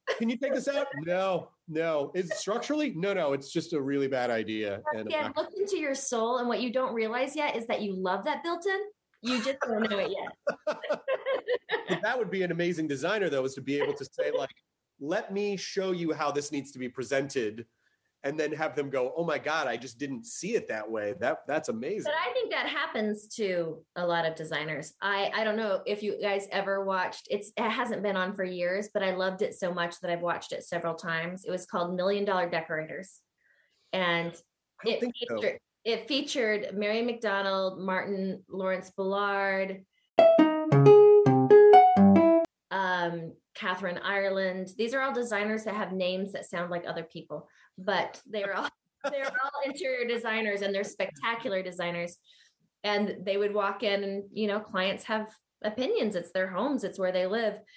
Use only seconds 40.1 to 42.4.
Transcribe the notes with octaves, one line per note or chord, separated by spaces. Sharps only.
E5
D#4
C#3
G#4
C3
G#4
F#5
G2
E4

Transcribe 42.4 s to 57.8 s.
um, Kathryn Ireland. These are all designers that have names that sound like other people, but they're all they're all interior designers and they're spectacular designers. And they would walk in, and you know, clients have opinions. It's their homes, it's where they live,